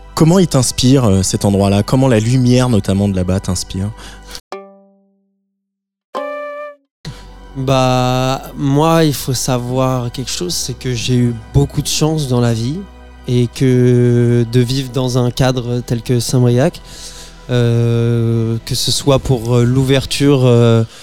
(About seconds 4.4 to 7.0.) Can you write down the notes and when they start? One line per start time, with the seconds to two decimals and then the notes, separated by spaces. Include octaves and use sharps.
4.52 G3
6.15 C#4 C5 D5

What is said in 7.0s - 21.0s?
Bah, moi, il faut savoir quelque chose, c'est que j'ai eu beaucoup de chance dans la vie et que de vivre dans un cadre tel que Saint-Briac, euh, que ce soit pour euh, l'ouverture euh,